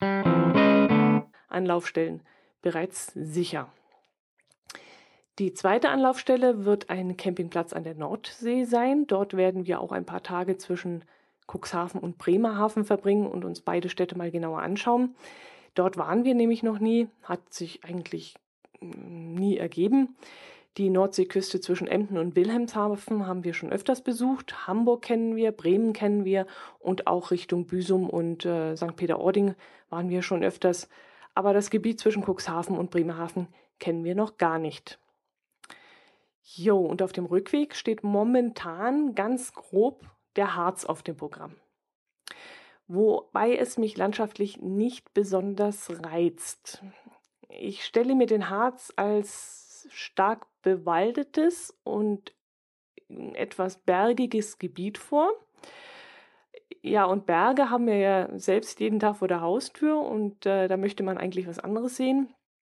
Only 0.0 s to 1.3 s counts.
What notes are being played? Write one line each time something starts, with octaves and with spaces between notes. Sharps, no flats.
G3
E3 F3 C4
G#3 C#4 B4 C5 D#5
D3 A3 B3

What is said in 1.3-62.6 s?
Anlaufstellen bereits sicher. Die zweite Anlaufstelle wird ein Campingplatz an der Nordsee sein. Dort werden wir auch ein paar Tage zwischen Cuxhaven und Bremerhaven verbringen und uns beide Städte mal genauer anschauen. Dort waren wir nämlich noch nie, hat sich eigentlich mm, nie ergeben. Die Nordseeküste zwischen Emden und Wilhelmshaven haben wir schon öfters besucht. Hamburg kennen wir, Bremen kennen wir und auch Richtung Büsum und äh, St. Peter-Ording waren wir schon öfters. Aber das Gebiet zwischen Cuxhaven und Bremerhaven kennen wir noch gar nicht. Jo, und auf dem Rückweg steht momentan ganz grob der Harz auf dem Programm. Wobei es mich landschaftlich nicht besonders reizt. Ich stelle mir den Harz als stark bewaldetes und etwas bergiges Gebiet vor. Ja, und Berge haben wir ja selbst jeden Tag vor der Haustür und äh, da möchte man eigentlich was anderes sehen.